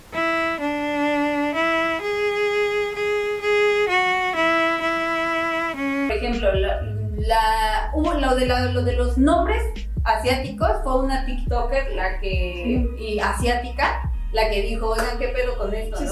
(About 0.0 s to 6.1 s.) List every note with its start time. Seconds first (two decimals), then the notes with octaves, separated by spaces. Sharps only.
0.14 E4
0.60 D4
1.55 E4
2.01 G#4
2.95 G#4
3.41 G#4
3.89 F#4
4.35 E4
4.82 E4
5.75 C#4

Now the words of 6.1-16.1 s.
ejemplo, la, la- hubo lo, de la- lo de los nombres asiáticos, fue una TikToker la que... y asiática, la que dijo, oigan, ¿qué pedo con esto, Sí, no?